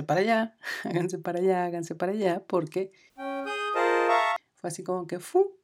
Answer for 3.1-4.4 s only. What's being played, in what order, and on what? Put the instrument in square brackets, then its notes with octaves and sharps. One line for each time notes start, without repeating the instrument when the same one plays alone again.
[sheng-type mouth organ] C#4 G5
G#4 D#6 G6
F4 G#4 A#4 C5 D#5 A5
E5 F5 A5 A#5 C#6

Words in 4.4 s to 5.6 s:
fue así como que, ¡fu!